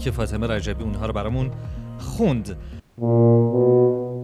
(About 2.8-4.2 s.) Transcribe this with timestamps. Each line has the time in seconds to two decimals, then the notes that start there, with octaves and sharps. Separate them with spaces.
3.00 A#2
3.51 B2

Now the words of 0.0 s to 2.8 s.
که فاطمه رجبی اونها رو برامون خوند.